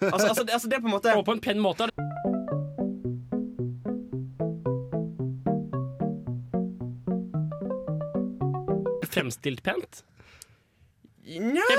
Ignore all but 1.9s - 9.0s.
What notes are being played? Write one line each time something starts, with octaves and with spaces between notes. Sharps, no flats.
D3 F5
E5
F5
G3 B3
E5
D5
D3 C#5
G3 B3
B2
G#3 B3
B2
G#3 B3
C3
E3 A3
C3 B4
E3 A3
C3
D#3 G3 A#3
C3 C#5
D#3 G3 A#3
B2
F#3 A#3
B2
F#3 A#3
D#3 E5
D5
G3 B3
C5
D#3 D5
D5
G3 B3 C#5
C#3 F#4
F#4
E3 G3 A#3 G4
B4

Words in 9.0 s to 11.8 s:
det fremstilt pent. Nja,